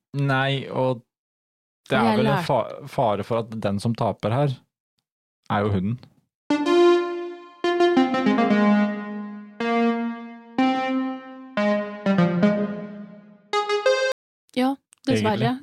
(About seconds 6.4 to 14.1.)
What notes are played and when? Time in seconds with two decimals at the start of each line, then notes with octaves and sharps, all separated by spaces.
6.50 D4
6.66 F4
7.64 F4
7.80 F4
7.97 C4
8.14 C4
8.26 G#3
8.38 A#3
8.50 G#3
9.60 A#3
10.58 C4
11.57 G#3
12.06 G3
12.18 F3
12.43 G#3
13.53 G#4
13.69 G#4
13.86 C5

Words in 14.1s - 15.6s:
Ja, dessverre.